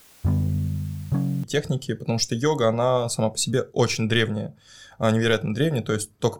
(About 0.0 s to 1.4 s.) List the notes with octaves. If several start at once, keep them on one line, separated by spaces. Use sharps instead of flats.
F#2 D3 G3 B3
C#3 F#3 C#4